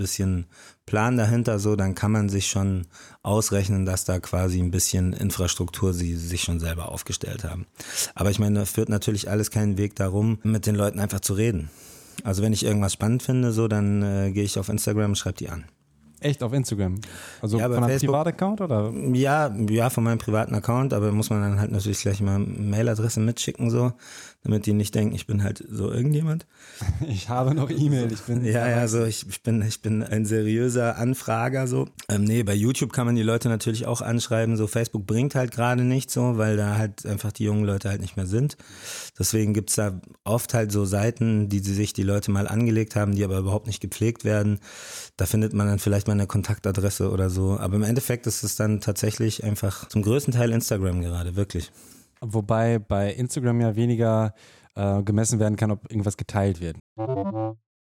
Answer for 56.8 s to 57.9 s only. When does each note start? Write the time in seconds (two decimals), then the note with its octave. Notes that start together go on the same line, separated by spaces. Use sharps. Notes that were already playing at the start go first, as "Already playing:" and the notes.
56.99 A2
57.07 C3
57.15 G2
57.24 G3
57.32 A2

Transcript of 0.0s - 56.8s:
bisschen Plan dahinter, so, dann kann man sich schon ausrechnen, dass da quasi ein bisschen Infrastruktur sie sich schon selber aufgestellt haben. Aber ich meine, da führt natürlich alles keinen Weg darum, mit den Leuten einfach zu reden. Also wenn ich irgendwas spannend finde, so, dann äh, gehe ich auf Instagram und schreibe die an. Echt auf Instagram? Also Ja, von einem Privataccount oder? Ja, ja, von meinem privaten Account, aber muss man dann halt natürlich gleich mal Mailadresse mitschicken, so, damit die nicht denken, ich bin halt so irgendjemand. Ich habe noch E-Mail, ich bin. Ja, ja, so ich, ich bin ich bin ein seriöser Anfrager so. Ähm, nee, bei YouTube kann man die Leute natürlich auch anschreiben. So Facebook bringt halt gerade nicht so, weil da halt einfach die jungen Leute halt nicht mehr sind. Deswegen gibt's da oft halt so Seiten, die sie sich die Leute mal angelegt haben, die aber überhaupt nicht gepflegt werden. Da findet man dann vielleicht mal eine Kontaktadresse oder so. Aber im Endeffekt ist es dann tatsächlich einfach zum größten Teil Instagram gerade, wirklich. Wobei bei Instagram ja weniger äh, gemessen werden kann, ob irgendwas geteilt wird.